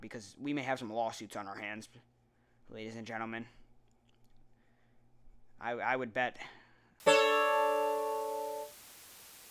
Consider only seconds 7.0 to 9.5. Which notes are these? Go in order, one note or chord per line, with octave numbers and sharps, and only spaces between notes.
D4 A4 C#5